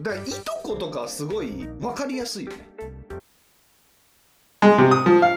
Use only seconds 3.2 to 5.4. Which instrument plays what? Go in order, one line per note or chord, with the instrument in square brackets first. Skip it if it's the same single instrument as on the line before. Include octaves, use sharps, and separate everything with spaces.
[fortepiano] G#3
C3
D#6
F3
F5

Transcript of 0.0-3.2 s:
だからいとことかすごい分かりやすいよね。兄